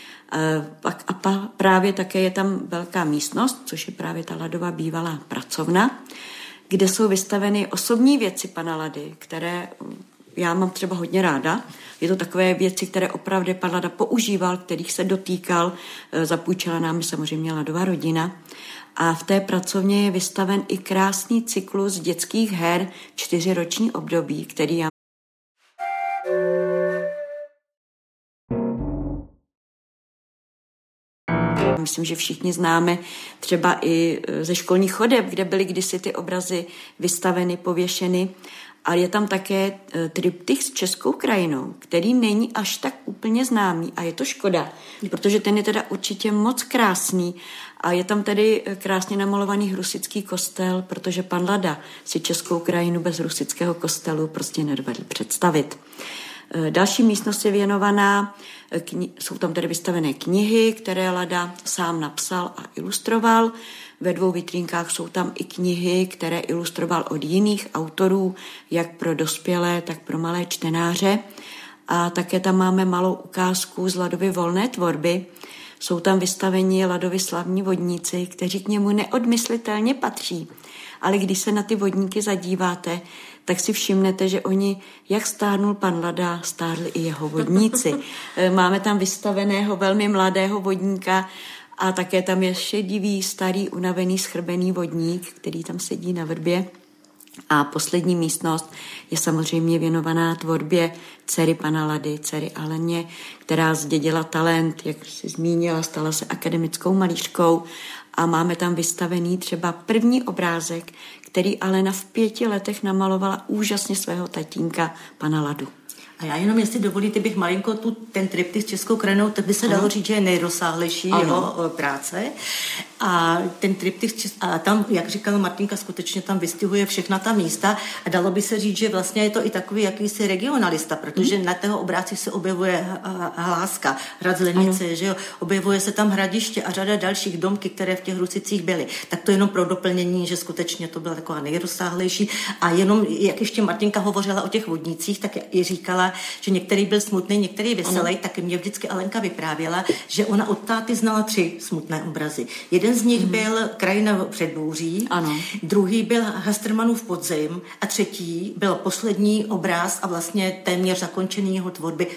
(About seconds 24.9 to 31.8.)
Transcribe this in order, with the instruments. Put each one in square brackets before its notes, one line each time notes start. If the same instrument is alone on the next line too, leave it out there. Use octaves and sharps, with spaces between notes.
[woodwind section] F5 [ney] G5
[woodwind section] F3 F#4 C5 [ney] D5
[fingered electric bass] C3 G3 A#3
F#1 C#2 D4
[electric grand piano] A#1 E3 C#7
[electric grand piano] A#1 [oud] D3 F3 G3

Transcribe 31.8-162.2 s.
myslím, že všichni známe třeba i e, ze školních chodeb, kde byly kdysi ty obrazy vystaveny, pověšeny ale je tam také e, triptych s českou krajinou, který není až tak úplně známý a je to škoda, protože ten je teda určitě moc krásný a je tam tedy e, krásně namalovaný hrusický kostel, protože pan Lada si českou krajinu bez hrusického kostelu prostě nedovedl představit. E, další místnost je věnovaná, jsou tam tedy vystavené knihy, které Lada sám napsal a ilustroval. Ve dvou vitrínkách jsou tam i knihy, které ilustroval od jiných autorů, jak pro dospělé, tak pro malé čtenáře. A také tam máme malou ukázku z Ladovy volné tvorby. Jsou tam vystaveni Ladovi slavní vodníci, kteří k němu neodmyslitelně patří. Ale když se na ty vodníky zadíváte, tak si všimnete, že oni, jak stárnul pan Lada, stárli i jeho vodníci. Máme tam vystaveného velmi mladého vodníka a také tam je šedivý, starý, unavený, schrbený vodník, který tam sedí na vrbě. A poslední místnost je samozřejmě věnovaná tvorbě dcery pana Lady, dcery Aleně, která zdědila talent, jak si zmínila, stala se akademickou malířkou a máme tam vystavený třeba první obrázek, který Alena v pěti letech namalovala úžasně svého tatínka, pana Ladu. A já jenom, jestli dovolíte, bych malinko tu, ten triptych s českou krajinou, tak by se dalo říct, že je nejrozsáhlejší ano. jeho eh, práce. A ten triptych, a tam, jak říkala Martinka, skutečně tam vystihuje všechna ta místa a dalo by se říct, že vlastně je to i takový jakýsi regionalista, protože hmm. na tého obrázku se objevuje Hláska, hrad Zlenice, že jo, objevuje se tam hradiště a řada dalších domky, které v těch Rusicích byly. Tak to jenom pro doplnění, že skutečně to byla taková nejrozsáhlejší. A jenom, jak ještě Martinka hovořila o těch vodnicích, tak i říkala, že některý byl smutný, některý veselý, tak mě vždycky Alenka vyprávěla, že ona od táty znala tři smutné obrazy. Jeden z nich hmm. byl Krajina předbouří, ano. druhý byl Hastermanův podzim a třetí byl poslední obraz a vlastně téměř zakončený jeho tvorby